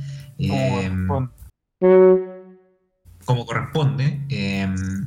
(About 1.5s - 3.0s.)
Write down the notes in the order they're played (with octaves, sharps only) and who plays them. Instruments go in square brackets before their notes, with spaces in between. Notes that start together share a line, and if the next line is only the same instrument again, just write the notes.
[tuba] F#3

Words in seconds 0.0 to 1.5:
eh, Como-